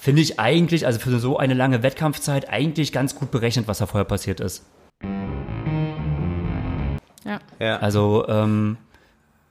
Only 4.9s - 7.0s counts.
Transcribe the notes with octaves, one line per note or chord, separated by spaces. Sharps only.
G2
C#2
A1
D#3
D2
F2
G#1
F1
C#2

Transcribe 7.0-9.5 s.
Ja. ja. Also, ähm,